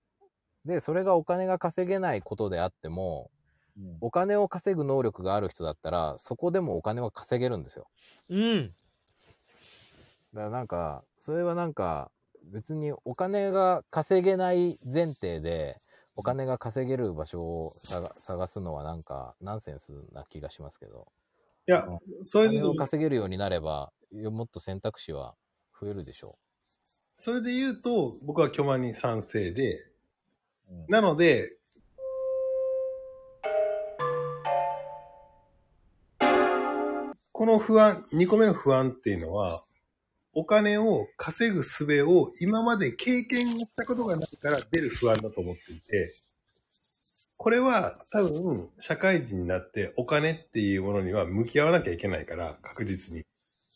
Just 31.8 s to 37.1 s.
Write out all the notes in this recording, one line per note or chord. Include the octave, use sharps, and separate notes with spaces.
C5
G#4 A4 D#5 E5 G5
D3 B4 C6 D6
C#5 D5 F5 G5 A5
C4 D4 F#4 G#4 F5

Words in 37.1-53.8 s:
この不安、2個目の不安っていうのは、お金を稼ぐ術を今まで経験したことがないから出る不安だと思っていて、これは多分社会人になってお金っていうものには向き合わなきゃいけないから、確実に。